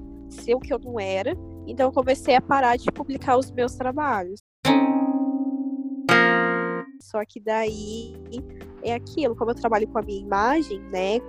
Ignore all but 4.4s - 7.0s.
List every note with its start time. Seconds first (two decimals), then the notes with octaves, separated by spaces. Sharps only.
4.65 C4 C#4 D#4
6.09 F3 A#3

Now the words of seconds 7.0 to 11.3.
Só que daí é aquilo, como eu trabalho com a minha imagem, né?